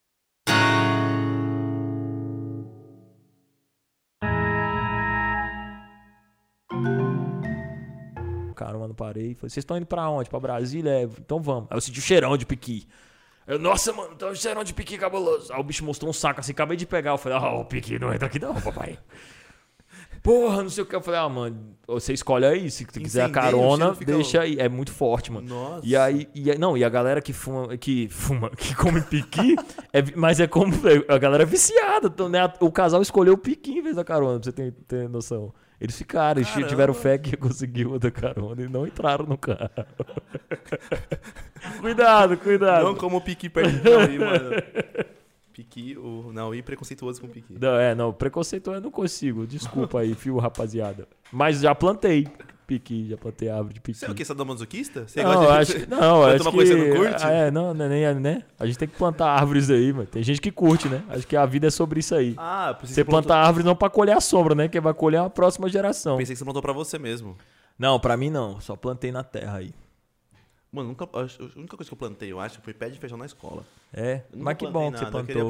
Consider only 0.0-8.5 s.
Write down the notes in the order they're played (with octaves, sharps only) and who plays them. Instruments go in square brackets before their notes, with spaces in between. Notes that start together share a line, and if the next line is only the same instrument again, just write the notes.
[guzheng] A2 C#3 F#3 D#5 F#5
[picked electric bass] E2 A2 [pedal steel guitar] G#3 [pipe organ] E4 G#5 A#5
[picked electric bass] A#1 A2
[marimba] C3 F#3 A#3 F4 C6
G4 F5 A5 F#6
D3 D#3 F#3 C4
E2 A3 E5 A#6
F2 A#2 F4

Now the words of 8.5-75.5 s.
carona, não parei. Falei, vocês estão indo pra onde? Pra Brasília? É, então vamos. Aí eu senti o cheirão de piqui. Eu, nossa, mano, tá um cheirão de piqui cabuloso. Aí o bicho mostrou um saco assim, acabei de pegar. Eu falei, ah, o piqui não entra aqui não, papai. Porra, não sei o que. Eu falei, ah, mano, você escolhe aí. Se tu quiser a carona, fica- deixa aí. É muito forte, mano. Nossa. E aí, e aí- não, e a galera que fuma, que fuma, que come piqui, é mas é como a galera é viciada. Então, né, o casal escolheu o piqui em vez da carona, pra você ter, ter noção. Eles ficaram, eles Caramba. tiveram fé que ia conseguir outra carona e não entraram no carro. cuidado, cuidado. Não como o piqui perto do Naui, mano. Piqui, o Naui preconceituoso com piqui. Não, é, não, preconceito eu não consigo. Desculpa aí, fio, rapaziada. Mas já plantei piqui, já plantei árvore de piqui. Você é o que? Você é masoquista? Você não, gosta de- acho que, não, acho uma que, coisa que você não curte? É, não, não é nem, né? A gente tem que plantar árvores aí, mano. Tem gente que curte, né? Acho que a vida é sobre isso aí. Ah, você que plantou- planta árvores não pra colher a sombra, né? Quem vai colher é a próxima geração. Pensei que você plantou pra você mesmo. Não, pra mim não. Só plantei na terra aí. Mano, nunca, a única coisa que eu plantei, eu acho, foi pé de feijão na escola. É, mas que bom que você nada, Eu queria plantou.